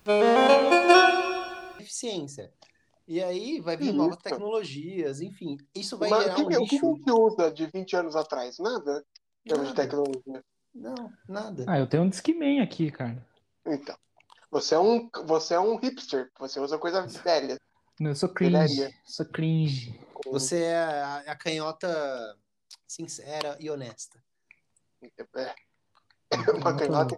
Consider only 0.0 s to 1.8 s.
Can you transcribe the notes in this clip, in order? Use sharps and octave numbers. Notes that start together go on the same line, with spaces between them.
G#3
A#3
C4
C#4
F4
F4
F#4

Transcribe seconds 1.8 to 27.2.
eficiência. E aí vai vir novas tecnologias, enfim. Isso vai Mas gerar o um que, o que a lixo. gente usa de 20 anos atrás? Nada? Em termos de Nada. tecnologia. Não, nada. Ah, eu tenho um Discman aqui, cara. Então, você é um, você é um hipster, você usa coisa velha. Eu sou cringe. Sou cringe. Você é a, a canhota sincera e honesta. É. Uma canhota